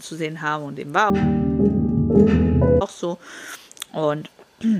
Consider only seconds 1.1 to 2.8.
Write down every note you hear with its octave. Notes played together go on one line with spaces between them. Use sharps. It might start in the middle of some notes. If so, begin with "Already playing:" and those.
Already playing: D#2 G3 G4
D#2
C#3
F#3 G#3 G#4
D#2
D#2
A4
E2 G#3 G#4
E2
C3
B4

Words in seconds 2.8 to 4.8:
auch so. Und